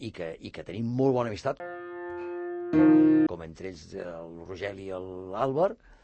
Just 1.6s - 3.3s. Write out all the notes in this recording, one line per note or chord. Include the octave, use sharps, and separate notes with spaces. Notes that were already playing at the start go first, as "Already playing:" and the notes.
Already playing: F3
D#3
F3